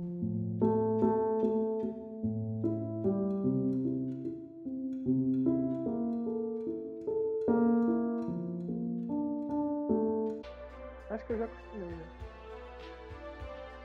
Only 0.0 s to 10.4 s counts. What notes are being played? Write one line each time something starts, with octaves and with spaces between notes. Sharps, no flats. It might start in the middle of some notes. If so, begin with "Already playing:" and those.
Already playing: F3
A2
A3
A3
A3
A3
A2
E4
G3
C3
E4
E4
C4
C3
E4
A#3
A4
E4
A4
A#3
E4
F3
A#3
D4
D4
A3